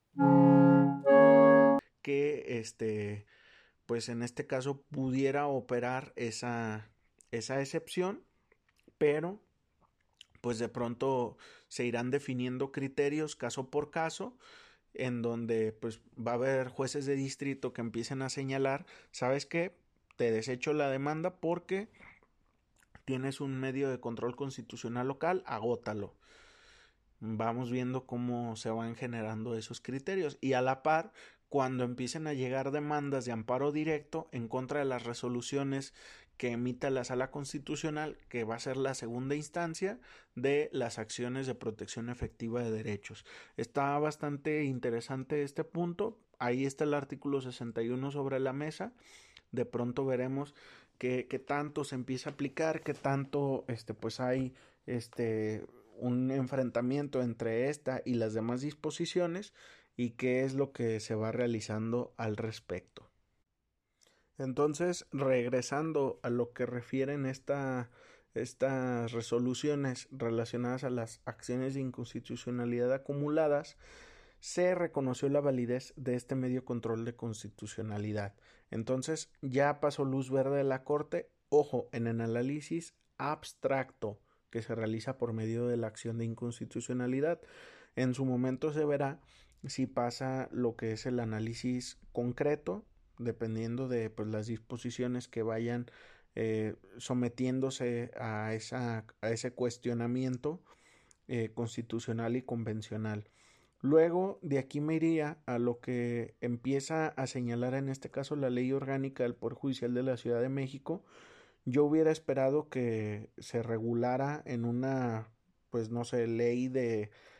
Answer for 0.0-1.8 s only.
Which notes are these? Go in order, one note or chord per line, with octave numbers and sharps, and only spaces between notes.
C#3 F3 C#4
D#3 A#3 C#4 G#4 C#5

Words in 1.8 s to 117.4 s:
que este pues en este caso pudiera operar esa, esa excepción, pero pues de pronto se irán definiendo criterios caso por caso en donde pues va a haber jueces de distrito que empiecen a señalar, ¿sabes qué? Te desecho la demanda porque tienes un medio de control constitucional local, agótalo. Vamos viendo cómo se van generando esos criterios y a la par cuando empiecen a llegar demandas de amparo directo en contra de las resoluciones que emita la Sala Constitucional, que va a ser la segunda instancia de las acciones de protección efectiva de derechos. Está bastante interesante este punto. Ahí está el artículo 61 sobre la mesa. De pronto veremos qué, tanto se empieza a aplicar, qué tanto este, pues hay este, un enfrentamiento entre esta y las demás disposiciones y qué es lo que se va realizando al respecto. Entonces, regresando a lo que refieren esta, estas resoluciones relacionadas a las acciones de inconstitucionalidad acumuladas, se reconoció la validez de este medio control de constitucionalidad. Entonces, ya pasó luz verde de la Corte, ojo, en el análisis abstracto que se realiza por medio de la acción de inconstitucionalidad. En su momento se verá si pasa lo que es el análisis concreto, dependiendo de pues, las disposiciones que vayan eh, sometiéndose a, esa, a ese cuestionamiento eh, constitucional y convencional. Luego de aquí me iría a lo que empieza a señalar en este caso la ley orgánica del Poder Judicial de la Ciudad de México. Yo hubiera esperado que se regulara en una, pues no sé, ley de